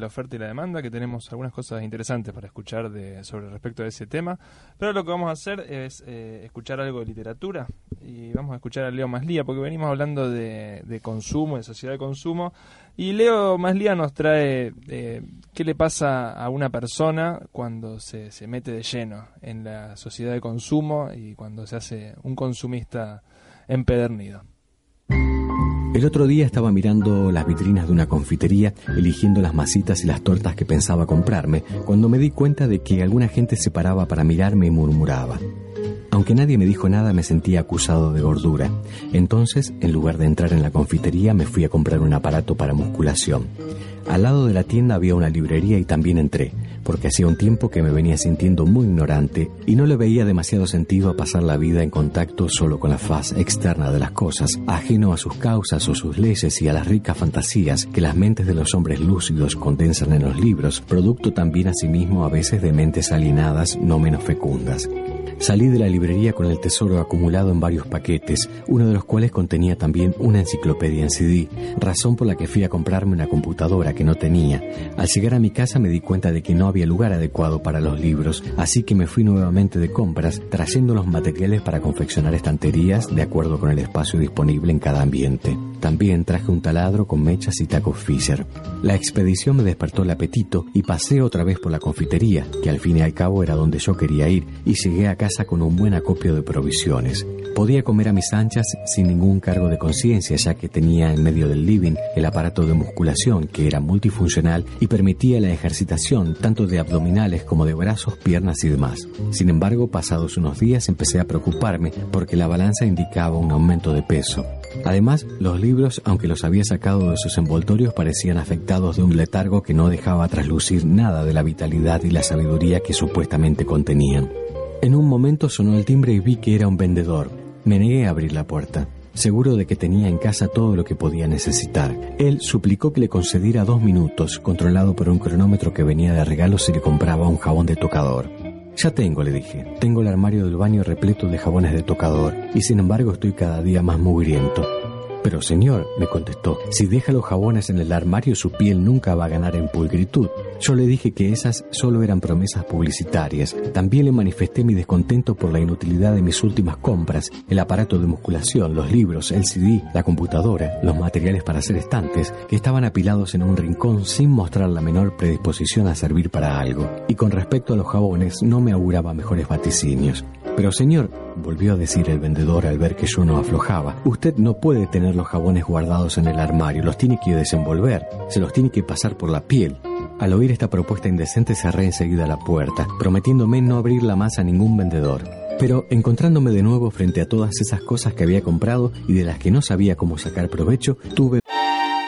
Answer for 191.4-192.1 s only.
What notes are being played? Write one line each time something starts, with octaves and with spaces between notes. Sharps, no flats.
D4 F4 A4 G5 A#5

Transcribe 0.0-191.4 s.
la oferta y la demanda que tenemos algunas cosas interesantes para escuchar de, sobre respecto a ese tema. Pero lo que vamos a hacer es eh, escuchar algo de literatura y vamos a escuchar a Leo Maslía porque venimos hablando de, de consumo de sociedad de consumo y Leo Maslía nos trae qué le pasa a una persona cuando se, se mete de lleno en la sociedad de consumo y cuando se hace un consumista empedernido. El otro día estaba mirando las vitrinas de una confitería, eligiendo las masitas y las tortas que pensaba comprarme, cuando me di cuenta de que alguna gente se paraba para mirarme y murmuraba. Aunque nadie me dijo nada, me sentía acusado de gordura. Entonces, en lugar de entrar en la confitería, me fui a comprar un aparato para musculación. Al lado de la tienda había una librería y también entré, porque hacía un tiempo que me venía sintiendo muy ignorante y no le veía demasiado sentido a pasar la vida en contacto solo con la faz externa de las cosas, ajeno a sus causas o sus leyes y a las ricas fantasías que las mentes de los hombres lúcidos condensan en los libros, producto también asimismo a veces de mentes alienadas no menos fecundas. Salí de la librería con el tesoro acumulado en varios paquetes, uno de los cuales contenía también una enciclopedia en CD, razón por la que fui a comprarme una computadora que no tenía. Al llegar a mi casa me di cuenta de que no había lugar adecuado para los libros, así que me fui nuevamente de compras, trayendo los materiales para confeccionar estanterías de acuerdo con el espacio disponible en cada ambiente. También traje un taladro con mechas y tacos Fisher. La expedición me despertó el apetito y pasé otra vez por la confitería, que al fin y al cabo era donde yo quería ir, y llegué a casa con un buen acopio de provisiones. Podía comer a mis anchas sin ningún cargo de conciencia, ya que tenía en medio del living el aparato de musculación, que era multifuncional y permitía la ejercitación tanto de abdominales como de brazos, piernas y demás. Sin embargo, pasados unos días empecé a preocuparme porque la balanza indicaba un aumento de peso. Además, los libros, aunque los había sacado de sus envoltorios, parecían afectados de un letargo que no dejaba traslucir nada de la vitalidad y la sabiduría que supuestamente contenían. En un momento sonó el timbre y vi que era un vendedor. Me negué a abrir la puerta, seguro de que tenía en casa todo lo que podía necesitar. Él suplicó que le concediera dos minutos, controlado por un cronómetro que venía de regalo si le compraba un jabón de tocador. Ya tengo, le dije. Tengo el armario del baño repleto de jabones de tocador y sin embargo estoy cada día más mugriento. Pero señor, me contestó, si deja los jabones en el armario su piel nunca va a ganar en pulcritud. Yo le dije que esas solo eran promesas publicitarias. También le manifesté mi descontento por la inutilidad de mis últimas compras, el aparato de musculación, los libros, el CD, la computadora, los materiales para hacer estantes, que estaban apilados en un rincón sin mostrar la menor predisposición a servir para algo. Y con respecto a los jabones, no me auguraba mejores vaticinios. Pero señor, volvió a decir el vendedor al ver que yo no aflojaba, usted no puede los jabones guardados en el armario, los tiene que desenvolver, se los tiene que pasar por la piel. Al oír esta propuesta indecente cerré enseguida la puerta, prometiéndome no abrirla más a ningún vendedor. Pero encontrándome de nuevo frente a todas esas cosas que había comprado y de las que no sabía cómo sacar provecho, tuve